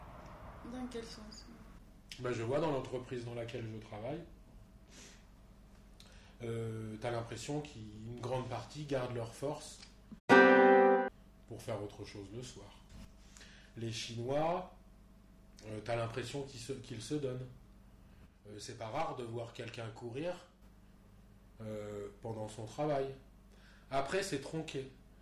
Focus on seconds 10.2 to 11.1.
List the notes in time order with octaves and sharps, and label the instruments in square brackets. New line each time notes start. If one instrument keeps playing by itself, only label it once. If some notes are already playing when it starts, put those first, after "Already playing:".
[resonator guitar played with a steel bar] G3 B3 C4 G4